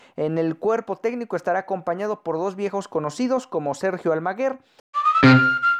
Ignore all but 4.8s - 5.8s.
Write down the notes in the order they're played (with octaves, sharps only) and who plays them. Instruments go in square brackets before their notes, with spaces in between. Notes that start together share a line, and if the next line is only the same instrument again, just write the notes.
[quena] D6
D#6
E6
[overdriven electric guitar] C3 [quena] F6
[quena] F6